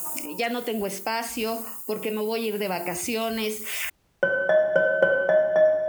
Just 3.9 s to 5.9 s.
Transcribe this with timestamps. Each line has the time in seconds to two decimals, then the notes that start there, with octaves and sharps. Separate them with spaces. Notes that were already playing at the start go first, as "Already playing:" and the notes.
4.23 C#5
4.49 D#5
4.76 C#5
5.03 C#5
5.29 D#5
5.56 D#5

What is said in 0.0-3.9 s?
ya no tengo espacio, porque me voy a ir de vacaciones,